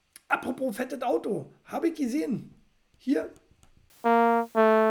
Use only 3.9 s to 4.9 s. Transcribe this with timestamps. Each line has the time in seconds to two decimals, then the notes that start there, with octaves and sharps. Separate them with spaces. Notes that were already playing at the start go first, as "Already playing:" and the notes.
4.05 A#3
4.56 A3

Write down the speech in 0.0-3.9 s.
Apropos fettes Auto, habe ich gesehen. Hier